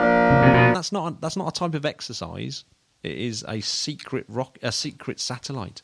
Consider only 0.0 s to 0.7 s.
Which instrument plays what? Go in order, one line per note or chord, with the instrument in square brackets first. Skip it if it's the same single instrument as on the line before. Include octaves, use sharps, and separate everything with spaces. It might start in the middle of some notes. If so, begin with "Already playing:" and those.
Already playing: [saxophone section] F3 A#3 D4
[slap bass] C#3
C3
B2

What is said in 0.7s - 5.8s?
that's not a, that's not a type of exercise. It is a secret rock a secret satellite.